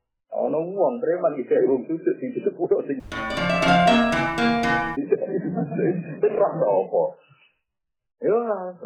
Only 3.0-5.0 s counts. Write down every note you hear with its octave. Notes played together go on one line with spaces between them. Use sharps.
A2
D5
F3
E5
F3 E5
F5
A#3 E5
E3
A#3
E3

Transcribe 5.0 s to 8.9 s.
Wis rasa apa? Yo